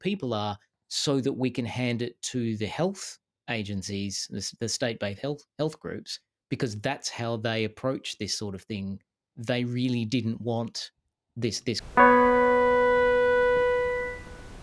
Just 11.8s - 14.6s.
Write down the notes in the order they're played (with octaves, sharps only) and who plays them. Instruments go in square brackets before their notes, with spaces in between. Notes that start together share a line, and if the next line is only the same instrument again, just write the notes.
[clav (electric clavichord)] B3 C#5 [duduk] B4